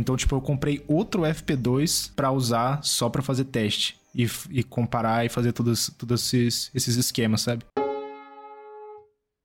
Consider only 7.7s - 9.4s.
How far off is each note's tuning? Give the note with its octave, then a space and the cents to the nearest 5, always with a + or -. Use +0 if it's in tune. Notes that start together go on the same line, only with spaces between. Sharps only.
C#4 +0 G#4 +35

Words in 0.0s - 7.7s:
Então, tipo, eu comprei outro FP2 para usar só para fazer teste e, e comparar e fazer todos, todos esses, esses esquemas, sabe?